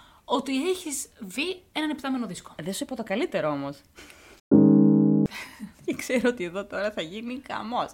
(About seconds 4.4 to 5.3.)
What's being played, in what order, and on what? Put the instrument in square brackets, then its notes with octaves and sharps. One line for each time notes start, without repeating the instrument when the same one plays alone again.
[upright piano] D#3 G#3 C#4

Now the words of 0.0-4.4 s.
ότι έχεις δει έναν επτάμενο δίσκο. Δεν σου είπα το καλύτερο όμως.